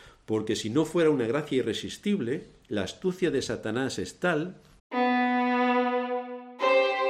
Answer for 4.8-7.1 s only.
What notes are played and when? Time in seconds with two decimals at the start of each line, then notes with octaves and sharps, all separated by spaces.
4.93 B3
6.60 G4 C5